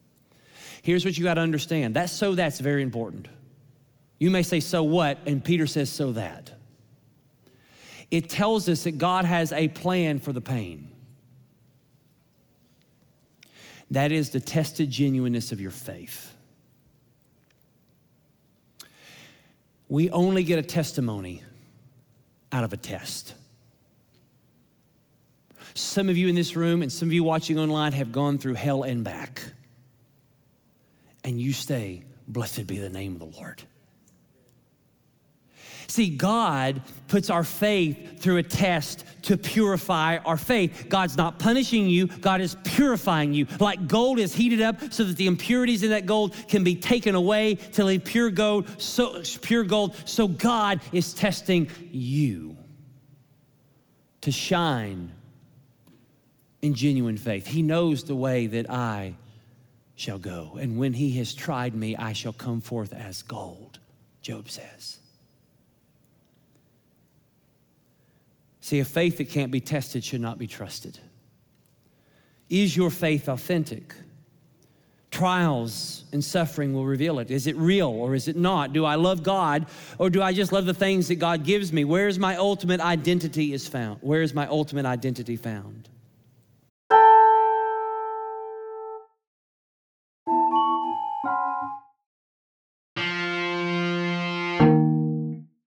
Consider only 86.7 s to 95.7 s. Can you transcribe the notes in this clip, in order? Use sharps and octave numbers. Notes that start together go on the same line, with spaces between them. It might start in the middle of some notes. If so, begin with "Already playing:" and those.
A4 G5 A#5 B5
B3 E4 A5
A5 C#6 F#7
G#5
C#4 F#5 B5 C6 F6
F3
D#3 A#3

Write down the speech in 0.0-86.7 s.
Here's what you got to understand that so that's very important. You may say, so what? And Peter says, so that. It tells us that God has a plan for the pain. That is the tested genuineness of your faith. We only get a testimony out of a test. Some of you in this room and some of you watching online have gone through hell and back. And you stay, blessed be the name of the Lord. See, God puts our faith through a test to purify our faith. God's not punishing you, God is purifying you. Like gold is heated up so that the impurities in that gold can be taken away to leave pure gold, so pure gold. So God is testing you to shine in genuine faith. He knows the way that I shall go. And when he has tried me, I shall come forth as gold, Job says. See, a faith that can't be tested should not be trusted. Is your faith authentic? Trials and suffering will reveal it. Is it real or is it not? Do I love God or do I just love the things that God gives me? Where is my ultimate identity is found? Where is my ultimate identity found?